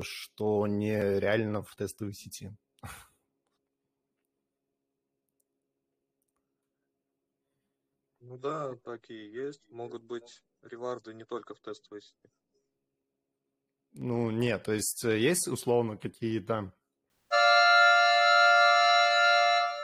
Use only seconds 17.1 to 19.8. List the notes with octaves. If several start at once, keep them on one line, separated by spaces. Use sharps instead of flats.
D5 F5 E6 F6